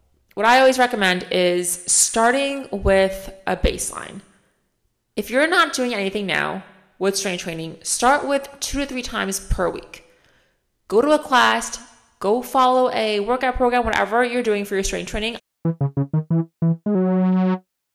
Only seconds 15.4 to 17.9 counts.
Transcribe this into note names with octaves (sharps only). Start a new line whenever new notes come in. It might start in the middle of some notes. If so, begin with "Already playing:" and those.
E3
C#3
C#3
D#3
E3
E3
G#3
F#3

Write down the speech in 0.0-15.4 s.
what I always recommend is starting with a baseline. If you're not doing anything now with strength training, start with two to three times per week. Go to a class, go follow a workout program, whatever you're doing for your strength training.